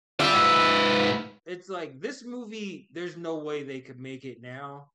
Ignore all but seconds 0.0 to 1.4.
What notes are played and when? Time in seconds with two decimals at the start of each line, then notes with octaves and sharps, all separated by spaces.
0.20 F4 G#4 D5 E5 G5
0.33 G#2 B4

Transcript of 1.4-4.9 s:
It's like this movie. There's no way they could make it now.